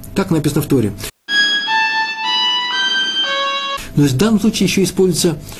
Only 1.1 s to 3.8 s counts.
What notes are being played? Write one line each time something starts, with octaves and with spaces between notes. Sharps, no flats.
G#6
A5
B5
G6
C#5